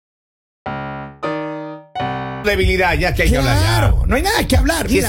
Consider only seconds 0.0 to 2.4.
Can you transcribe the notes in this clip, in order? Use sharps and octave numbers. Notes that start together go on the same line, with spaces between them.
C#2
D#3 D5 D#6
C2 F#5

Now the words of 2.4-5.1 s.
debilidad, ya que hay que hablar ya. no hay nada que hablar. Mira,